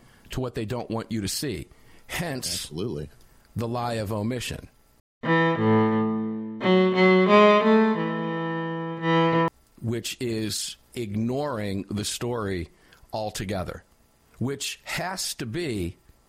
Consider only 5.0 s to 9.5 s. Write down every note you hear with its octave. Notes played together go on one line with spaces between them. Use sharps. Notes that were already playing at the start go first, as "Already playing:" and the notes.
E3
A2
F#3
F#3
G#3
A3
E3
E3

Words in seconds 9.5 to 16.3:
which is ignoring the story altogether, which has to be